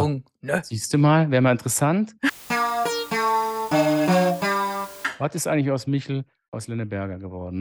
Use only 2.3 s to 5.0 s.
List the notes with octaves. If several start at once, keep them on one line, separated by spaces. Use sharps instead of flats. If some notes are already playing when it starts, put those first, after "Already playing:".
A#3
A#4
A3
D3
F3
G3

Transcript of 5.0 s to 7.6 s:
was ist eigentlich aus Michel, aus Lenneberger geworden?